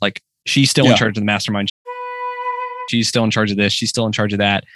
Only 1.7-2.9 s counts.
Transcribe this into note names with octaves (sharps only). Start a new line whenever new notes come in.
B4